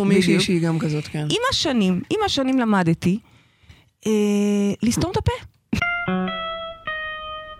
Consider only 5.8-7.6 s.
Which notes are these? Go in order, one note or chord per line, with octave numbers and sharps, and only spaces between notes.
F5
F#3
E5
D#5